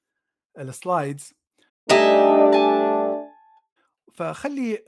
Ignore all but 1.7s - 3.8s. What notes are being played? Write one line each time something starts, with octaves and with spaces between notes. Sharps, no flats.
G2 A3 D4 D#4 G4 D#5 E5 G#5
G#5 A5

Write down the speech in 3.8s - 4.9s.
فخلي